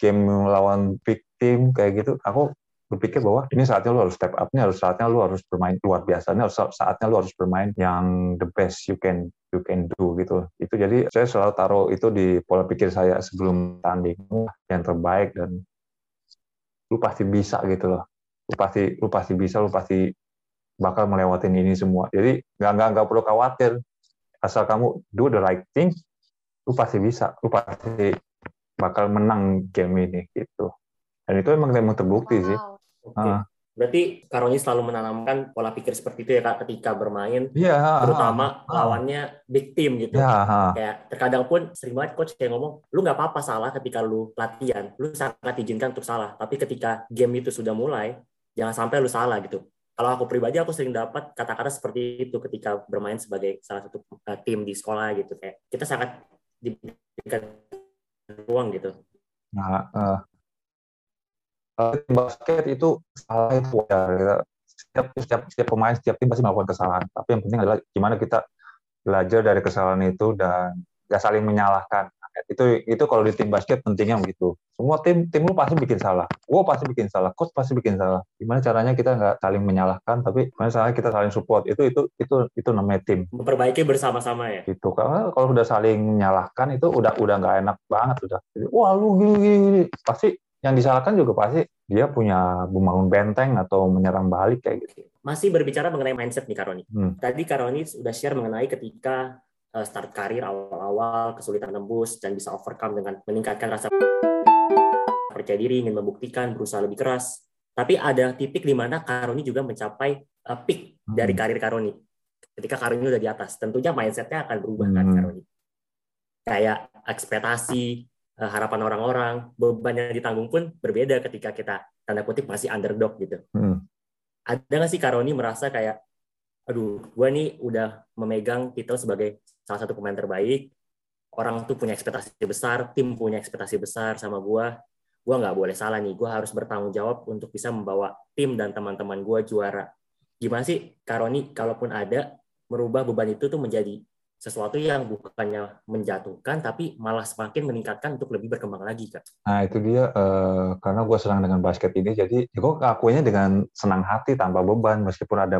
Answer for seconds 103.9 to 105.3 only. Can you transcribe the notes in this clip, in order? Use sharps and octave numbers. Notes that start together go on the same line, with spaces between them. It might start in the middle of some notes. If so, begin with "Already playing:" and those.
Already playing: G4
B4
E4
E4 A5
G4
A5
B4
B5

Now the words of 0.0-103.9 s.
game lawan big team kayak gitu, aku berpikir bahwa ini saatnya lu harus step up, ini harus saatnya lu harus bermain luar biasa, ini harus saatnya lu harus bermain yang the best you can you can do gitu. Itu jadi saya selalu taruh itu di pola pikir saya sebelum tanding yang terbaik dan lu pasti bisa gitu loh. Lu pasti lu pasti bisa, lu pasti bakal melewatin ini semua. Jadi nggak nggak nggak perlu khawatir asal kamu do the right thing, lu pasti bisa, lu pasti bakal menang game ini gitu. Dan itu emang emang terbukti wow. sih. Okay. Uh. Berarti Karoni selalu menanamkan pola pikir seperti itu ya kak ketika bermain, yeah, terutama uh, lawannya big team gitu. Yeah, uh. Kayak terkadang pun sering banget coach kayak ngomong, lu nggak apa-apa salah ketika lu latihan, lu sangat diizinkan untuk salah. Tapi ketika game itu sudah mulai, jangan sampai lu salah gitu. Kalau aku pribadi aku sering dapat kata-kata seperti itu ketika bermain sebagai salah satu uh, tim di sekolah gitu kayak kita sangat diberikan ruang gitu. Nah, uh, basket itu salah itu wajar gitu. setiap setiap setiap pemain setiap tim pasti melakukan kesalahan. Tapi yang penting adalah gimana kita belajar dari kesalahan itu dan gak saling menyalahkan. Itu itu kalau di tim basket pentingnya begitu. Semua tim tim lu pasti bikin salah. Gue pasti bikin salah. Coach pasti bikin salah. Gimana caranya kita nggak saling menyalahkan tapi gimana caranya kita saling support? Itu itu itu itu namanya tim. Memperbaiki bersama-sama ya? Itu karena kalau sudah saling menyalahkan itu udah udah nggak enak banget udah. Wah lu gini gini, gini. pasti yang disalahkan juga pasti dia punya membangun benteng atau menyerang balik kayak gitu. Masih berbicara mengenai mindset nih Karoni. Hmm. Tadi Karoni sudah share mengenai ketika uh, start karir awal-awal kesulitan tembus dan bisa overcome dengan meningkatkan rasa